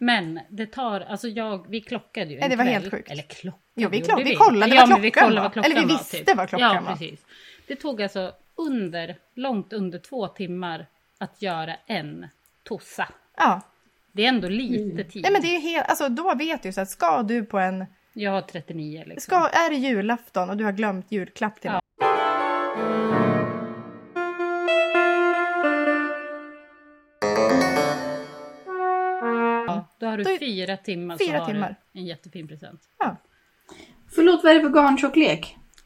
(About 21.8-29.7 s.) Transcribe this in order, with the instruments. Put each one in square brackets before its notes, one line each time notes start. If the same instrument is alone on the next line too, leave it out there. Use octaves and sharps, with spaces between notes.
[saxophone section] G3 G#4 [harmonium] D4 F4 A4 [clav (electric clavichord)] B4 G5 A5
[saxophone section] E4
C#5
[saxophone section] D#2 G#2 A3 [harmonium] E3
[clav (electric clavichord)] A#2 D3 F#3 [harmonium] C#5 D#5
[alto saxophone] F4
F4
E5
F4
F4
D4
D4
[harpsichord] G#2
A2
F2
F#4
D3
[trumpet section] F#4
A#3